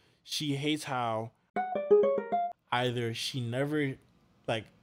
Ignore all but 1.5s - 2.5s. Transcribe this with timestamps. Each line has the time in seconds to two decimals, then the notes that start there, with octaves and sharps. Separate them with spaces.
1.56 F#5
1.75 D5
1.91 G#4
2.03 C#5
2.18 A#4
2.32 F5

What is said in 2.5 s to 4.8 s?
either she never, like